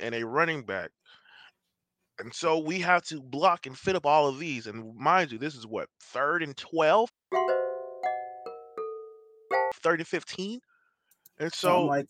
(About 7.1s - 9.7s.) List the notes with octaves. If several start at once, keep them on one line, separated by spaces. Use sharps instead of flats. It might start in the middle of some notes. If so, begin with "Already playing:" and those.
F#4 G4 E5 F#5 C6
B4 C5 D#5
D#5 F#5
A#4
A4
G4 A#4 C5 F5 G5 A5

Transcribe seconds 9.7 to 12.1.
third and 15. And so Something like